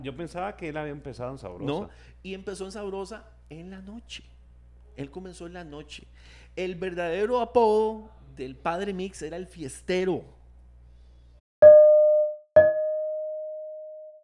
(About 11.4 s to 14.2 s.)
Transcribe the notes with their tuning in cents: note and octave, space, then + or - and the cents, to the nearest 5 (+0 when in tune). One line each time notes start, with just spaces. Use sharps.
D#5 -45
D#5 -10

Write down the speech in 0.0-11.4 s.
Yo pensaba que él había empezado en Sabrosa. ¿no? Y empezó en Sabrosa en la noche. Él comenzó en la noche. El verdadero apodo del padre Mix era el fiestero.